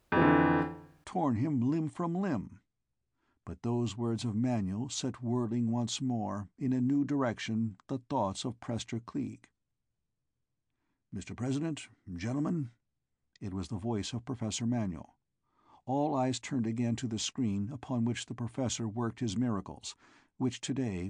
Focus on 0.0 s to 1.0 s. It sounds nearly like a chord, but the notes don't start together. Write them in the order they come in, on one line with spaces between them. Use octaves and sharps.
F2 E3 D3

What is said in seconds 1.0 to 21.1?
torn him limb from limb but those words of Manuel set whirling once more, in a new direction, the thoughts of Prester Kleeg. "Mr. President, gentlemen," it was the voice of Professor Manuel. All eyes turned again to the screen upon which the professor worked his miracles, which today